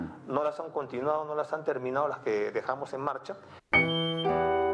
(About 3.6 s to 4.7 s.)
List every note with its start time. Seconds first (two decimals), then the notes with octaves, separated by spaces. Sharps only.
3.73 E3 C#7 G7
4.24 E2 G4 F#5